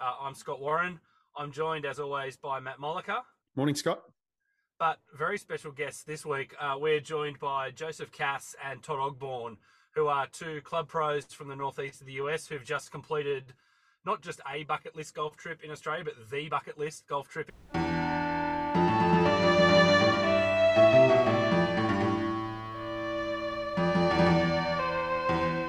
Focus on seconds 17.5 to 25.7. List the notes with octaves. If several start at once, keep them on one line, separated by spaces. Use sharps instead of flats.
E2 D4
F2 A4
A2
F2
F2
G2 D5
F2
F2
G2
F2
G2
A2
G2
E5
A2
C3
B2
A2 D5
F2
A2
G2
A2
D5
F2 D5
F2
E2
F2
E2
C5
E2